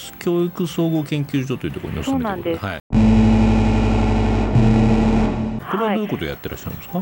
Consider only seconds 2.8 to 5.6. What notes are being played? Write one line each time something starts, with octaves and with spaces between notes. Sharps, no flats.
G1 A2 A3
E1 A#2 A3